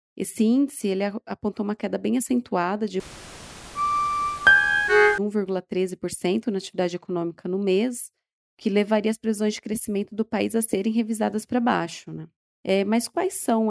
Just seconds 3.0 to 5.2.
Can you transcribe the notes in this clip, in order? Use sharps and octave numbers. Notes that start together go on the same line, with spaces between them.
D6
G#5 G6
F#4 G#4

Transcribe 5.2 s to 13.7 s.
1,13% na atividade econômica no mês, que levaria as previsões de crescimento do país a serem revisadas para baixo. Né? É, mas quais são